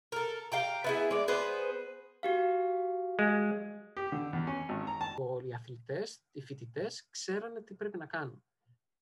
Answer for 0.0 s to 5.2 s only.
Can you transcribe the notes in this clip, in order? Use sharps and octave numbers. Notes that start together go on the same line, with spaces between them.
A4 A#4
G4 F5 G5 A#5
B3 E4 G#4
G#3 D5
B3 G#4 B4 C5
F#4 G4 F5
G#3
G4
D3
E2
C#4
G#1
A#5
A5